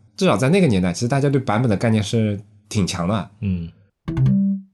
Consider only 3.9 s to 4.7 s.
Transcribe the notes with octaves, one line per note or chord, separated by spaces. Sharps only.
E3
C3
G3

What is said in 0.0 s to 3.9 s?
至少在那个年代，其实大家对版本的概念是挺强的，嗯